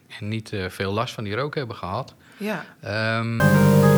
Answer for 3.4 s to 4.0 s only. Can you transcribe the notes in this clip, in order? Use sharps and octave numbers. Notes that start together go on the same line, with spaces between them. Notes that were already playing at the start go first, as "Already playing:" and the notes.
Already playing: G#1 G2 D3 G#3 C5
A#4
G#4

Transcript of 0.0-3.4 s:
En niet eh, veel last van die rook hebben gehad. ja.